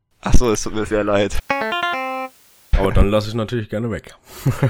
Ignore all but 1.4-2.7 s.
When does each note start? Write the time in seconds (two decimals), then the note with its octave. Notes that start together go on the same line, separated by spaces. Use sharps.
1.50 C#4
1.61 A3
1.72 F4
1.83 F4
1.93 C4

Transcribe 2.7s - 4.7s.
Aber dann lasse ich natürlich gerne weg.